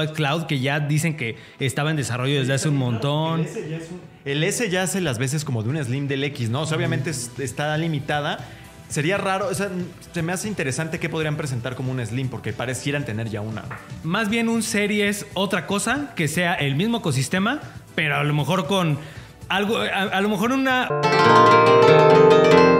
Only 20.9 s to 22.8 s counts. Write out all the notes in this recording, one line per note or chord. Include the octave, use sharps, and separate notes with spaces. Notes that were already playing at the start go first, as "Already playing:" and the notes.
Already playing: D3 F4
F3 A4
G4
F4
A#2 D#4
F4
A#2 A#3
C3 C4
A4
D#3
A4
F2 D#5
D#3 D#5
D5
F2
C5